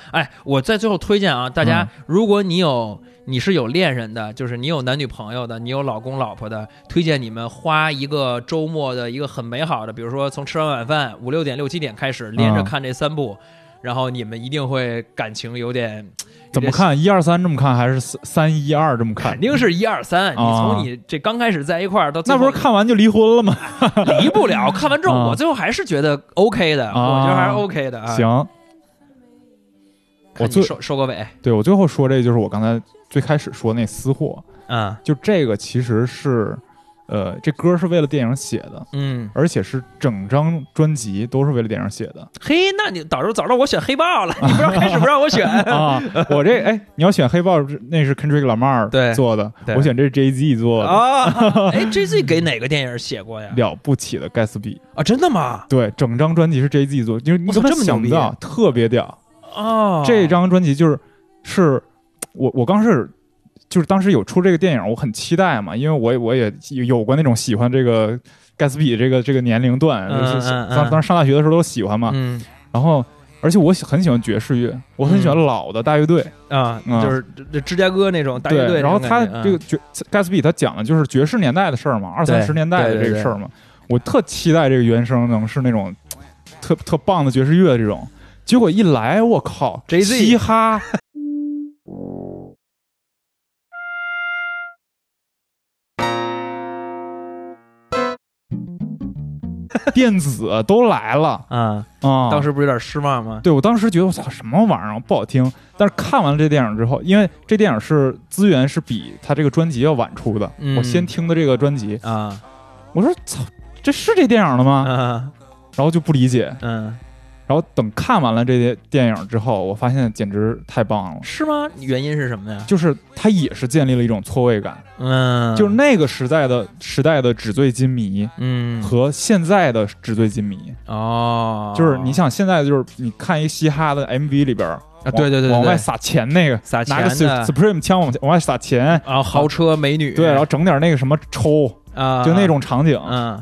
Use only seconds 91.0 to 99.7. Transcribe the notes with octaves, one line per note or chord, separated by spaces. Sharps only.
D4
F#1
F5
A#2 C4 F4 A#5
B3 B4 C5 E5 E6
B2 F3 G#3 D4
F3
D#3 G#3 A3 B3
A#1 G3 C4 C#4
D2 D3
E2 F3 A#3